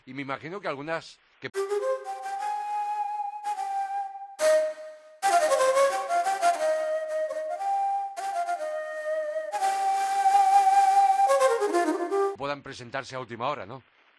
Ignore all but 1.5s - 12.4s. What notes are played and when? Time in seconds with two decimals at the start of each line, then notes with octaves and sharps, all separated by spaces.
1.55 G4
1.68 G#4
1.81 C5
2.06 G5
2.23 G5
2.39 G#5
3.43 G#5
3.56 G5
4.41 D#5
5.23 G5
5.32 F5
5.41 D#5
5.50 C#5
5.58 C5
5.75 C#5
5.91 G5
6.08 F5
6.24 G5
6.41 F5
6.54 F5
6.58 D#5
7.08 D#5
7.29 C#5
7.34 D#5
7.49 F5
7.58 G5
8.17 F5
8.21 G5
8.34 F5
8.46 F5
8.58 D#5
9.52 G#5
9.60 G5
11.28 C#5
11.39 C5
11.49 A#4
11.60 G#4
11.68 D#4
11.72 F4
11.86 D#4
11.93 G4
11.98 F4
12.10 G4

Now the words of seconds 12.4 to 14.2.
puedan presentarse a última hora, ¿no?